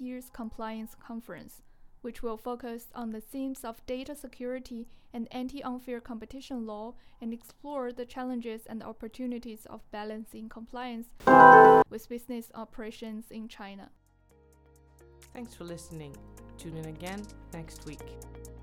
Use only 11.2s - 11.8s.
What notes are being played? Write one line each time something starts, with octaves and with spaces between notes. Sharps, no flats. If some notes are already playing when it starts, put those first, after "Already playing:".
C3 E3 C5
B4
A4
B4